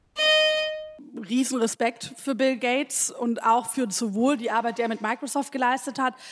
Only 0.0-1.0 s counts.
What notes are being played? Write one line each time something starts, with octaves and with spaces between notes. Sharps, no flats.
D#5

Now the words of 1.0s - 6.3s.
Riesenrespekt für Bill Gates und auch für sowohl die Arbeit, die er mit Microsoft geleistet hat,